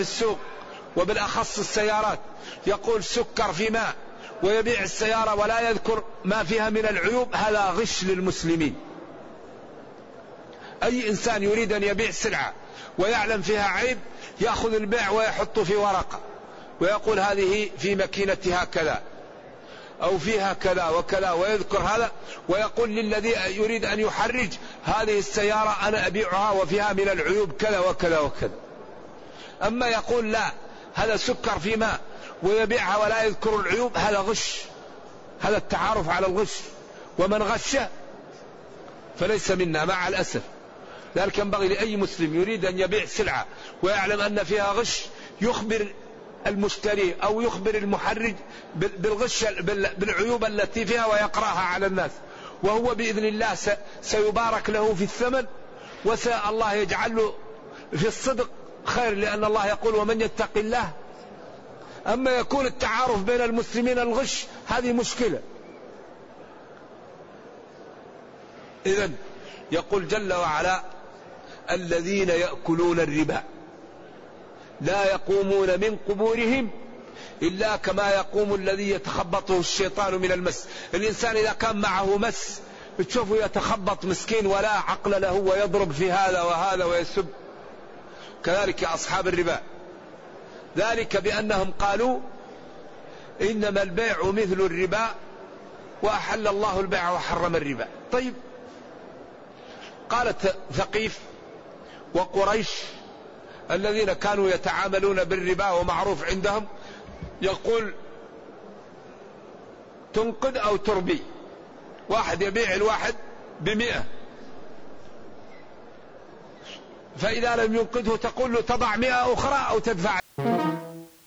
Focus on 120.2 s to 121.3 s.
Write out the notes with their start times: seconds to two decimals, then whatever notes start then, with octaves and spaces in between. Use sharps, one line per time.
120.38 C#3
120.45 A#3
120.52 F3
120.58 D#4
120.65 E3